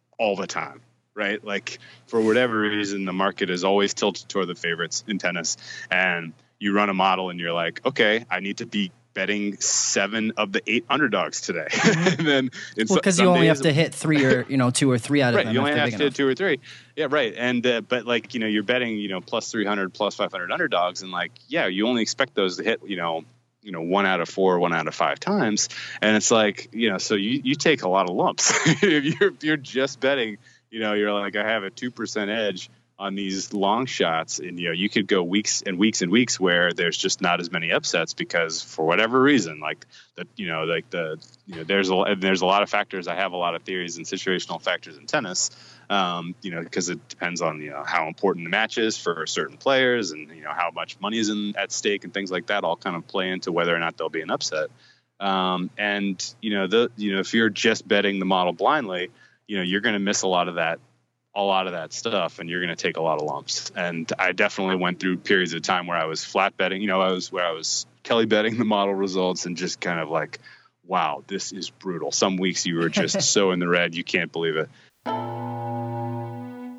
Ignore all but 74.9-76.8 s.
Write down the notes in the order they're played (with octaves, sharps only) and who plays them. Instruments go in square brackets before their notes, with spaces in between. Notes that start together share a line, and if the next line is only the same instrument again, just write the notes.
[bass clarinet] A#2 [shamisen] F3 E4 A4 [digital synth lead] B3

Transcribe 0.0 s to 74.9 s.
all the time, right? Like for whatever reason, the market is always tilted toward the favorites in tennis, and you run a model and you're like, okay, I need to be betting seven of the eight underdogs today. and then well, because you only have to hit three or you know two or three out of right, them. You only have to hit two or three. Yeah, right. And uh, but like you know you're betting you know plus three hundred plus five hundred underdogs, and like yeah, you only expect those to hit you know you know one out of four one out of five times. And it's like you know so you, you take a lot of lumps. If you're you're just betting you know you're like i have a 2% edge on these long shots. And you know you could go weeks and weeks and weeks where there's just not as many upsets because for whatever reason like the you know like the you know there's a there's a lot of factors. I have a lot of theories and situational factors in tennis um, you know, because it depends on you know how important the match is for certain players, and you know how much money is in at stake, and things like that all kind of play into whether or not there'll be an upset. Um, and you know, the you know if you're just betting the model blindly, you know you're going to miss a lot of that a lot of that stuff and you're going to take a lot of lumps. And i definitely went through periods of time where i was flat betting you know i was where i was kelly betting the model results and just kind of like wow this is brutal. Some weeks you were just so in the red you can't believe it